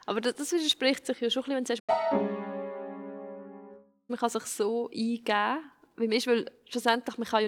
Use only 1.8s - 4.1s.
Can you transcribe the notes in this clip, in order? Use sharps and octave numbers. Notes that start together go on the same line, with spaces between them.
D#5 E5 F#5 A5 A#5
G3 G#3 C#4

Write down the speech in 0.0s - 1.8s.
Aber das, das widerspricht sich ja schon ein bisschen, wenn du sagst,